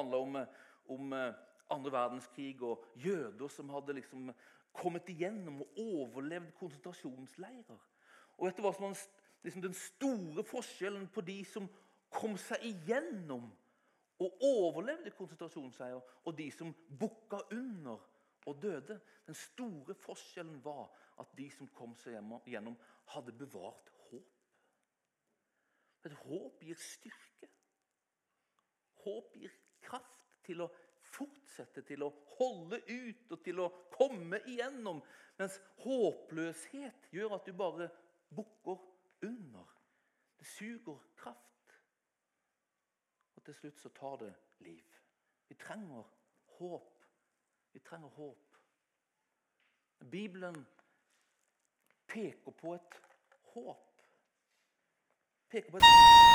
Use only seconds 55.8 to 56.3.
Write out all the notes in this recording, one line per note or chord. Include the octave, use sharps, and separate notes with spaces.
A#5